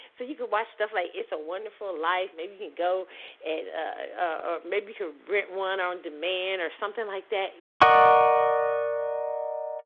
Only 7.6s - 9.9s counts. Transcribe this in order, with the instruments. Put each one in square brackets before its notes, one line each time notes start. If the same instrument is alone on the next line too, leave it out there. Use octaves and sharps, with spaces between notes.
[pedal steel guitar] A#4 D5 D#5 F#5 C#6